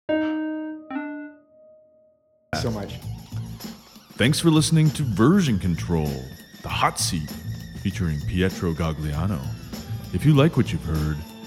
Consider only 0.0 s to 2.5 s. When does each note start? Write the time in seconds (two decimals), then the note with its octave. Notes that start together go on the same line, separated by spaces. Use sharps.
0.09 D#4 D#5
0.90 C4
0.95 D4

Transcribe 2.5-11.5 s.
Thanks so much. Thanks for listening to Version Control, the hot seat, featuring Pietro Gagliano. If you like what you've heard,